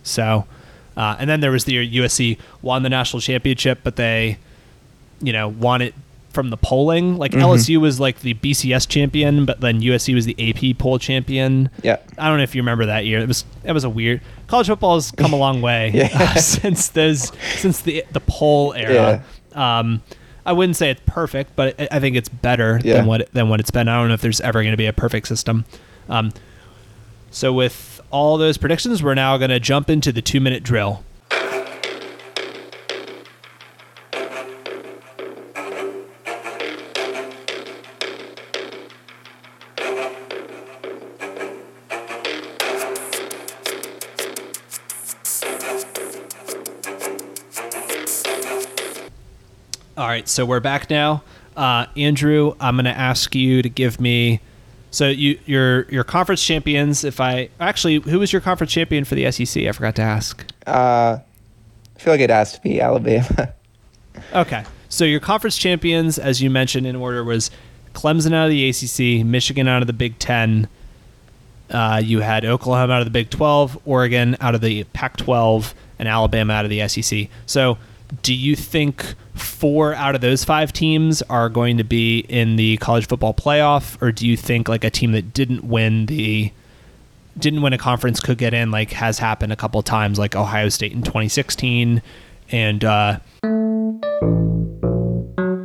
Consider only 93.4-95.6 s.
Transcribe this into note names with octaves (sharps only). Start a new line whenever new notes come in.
A3
D5
A1
A#1
F#3